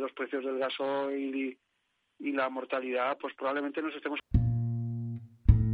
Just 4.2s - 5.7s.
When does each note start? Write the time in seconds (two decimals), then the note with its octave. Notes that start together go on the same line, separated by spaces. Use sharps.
4.34 A#2
5.49 A2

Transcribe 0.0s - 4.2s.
los precios del gasoil y, y la mortalidad, pues probablemente nos estemos